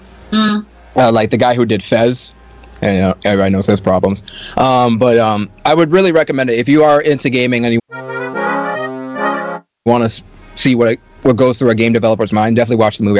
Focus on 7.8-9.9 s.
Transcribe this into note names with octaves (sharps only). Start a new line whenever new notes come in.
C3 A#4
A#4
B4
F3 G#3 C#4 A#4
B4
D5
C3 D#5
F3 G#3 C#4 D5
D#5
D5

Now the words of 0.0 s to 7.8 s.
Mm. Uh, like the guy who did Fez, and you know, everybody knows his problems. Um, but um, I would really recommend it if you are into gaming and you